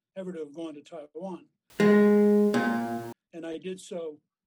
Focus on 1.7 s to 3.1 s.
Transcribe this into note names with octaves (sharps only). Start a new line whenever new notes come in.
G#3
A#2